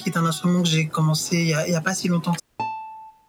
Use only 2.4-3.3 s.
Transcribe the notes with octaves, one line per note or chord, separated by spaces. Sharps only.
A5